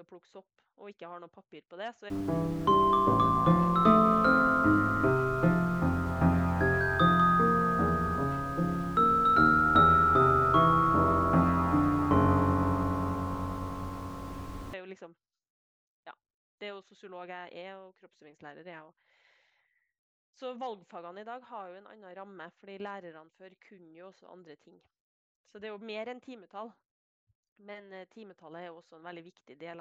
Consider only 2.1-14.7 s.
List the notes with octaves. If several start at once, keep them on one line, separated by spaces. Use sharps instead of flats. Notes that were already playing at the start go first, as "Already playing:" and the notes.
Already playing: G2
E3
G3 C6
D6
A1
D6
F3 D6
E6
A3 D#6
C4 F6
G#2
C3
F3
F2
F2
C3 G#6
G6
F3 D#6
D#6
A#3
E2
C#3
F3
A#3 E6
E6
D#2 F6
E2 E6
C3 D#6
E3 C#6
F1
F2
D3
F#1 C6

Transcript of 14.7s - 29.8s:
er jo liksom Ja. Det er jo sosiolog jeg er, og kroppsøvingslærer er jeg òg. Så valgfagene i dag har jo en annen ramme, fordi lærerne før kunne jo også andre ting. Så det er jo mer enn timetall. Men eh, timetallet er jo også en veldig viktig del